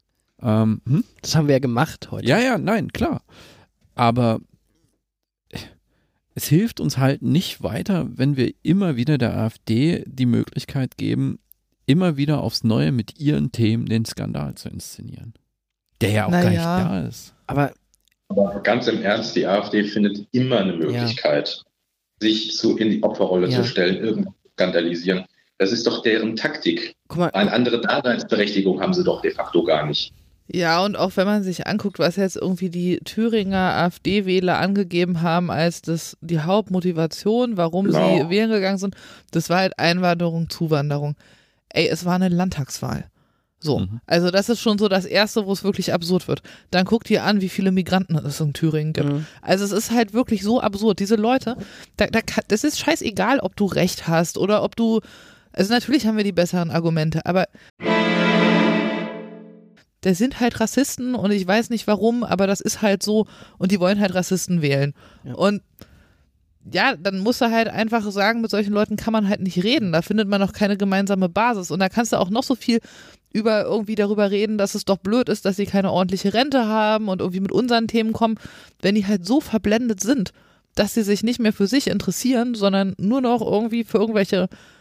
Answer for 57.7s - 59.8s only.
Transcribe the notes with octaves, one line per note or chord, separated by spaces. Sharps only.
F3 G#3 A3 D4 E4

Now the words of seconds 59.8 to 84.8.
das sind halt Rassisten und ich weiß nicht warum, aber das ist halt so und die wollen halt Rassisten wählen. Ja. Und ja, dann musst du halt einfach sagen, mit solchen Leuten kann man halt nicht reden. Da findet man noch keine gemeinsame Basis. Und da kannst du auch noch so viel über irgendwie darüber reden, dass es doch blöd ist, dass sie keine ordentliche Rente haben und irgendwie mit unseren Themen kommen, wenn die halt so verblendet sind, dass sie sich nicht mehr für sich interessieren, sondern nur noch irgendwie für irgendwelche